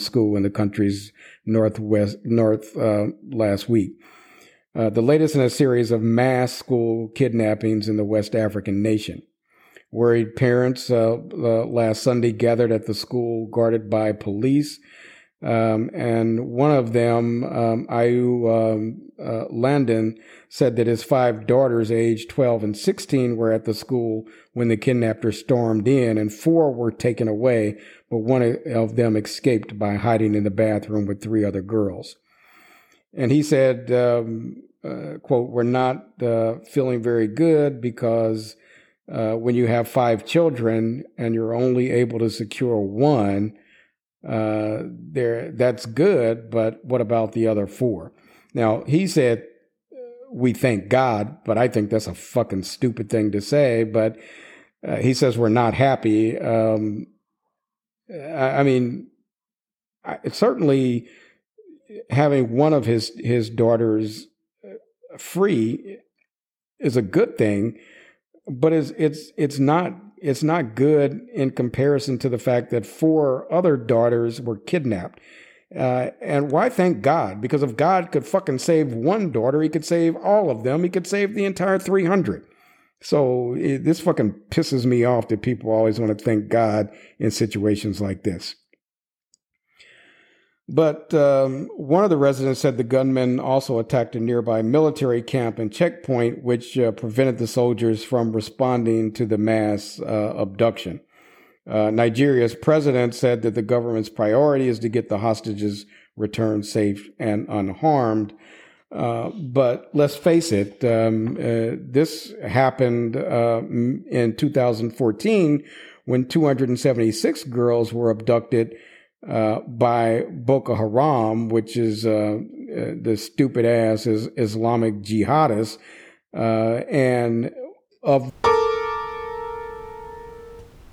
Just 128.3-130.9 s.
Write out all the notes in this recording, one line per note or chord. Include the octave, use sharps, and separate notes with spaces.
A4 A#4 D6